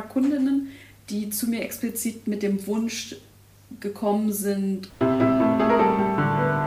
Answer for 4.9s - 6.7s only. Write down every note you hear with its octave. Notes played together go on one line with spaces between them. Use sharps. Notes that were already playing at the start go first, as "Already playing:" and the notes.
C3 E4
C3 E4
A3 E4
A3 G#4
A#4
G3 A4
G3
D3
B3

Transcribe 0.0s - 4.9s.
Kundinnen, die zu mir explizit mit dem Wunsch gekommen sind,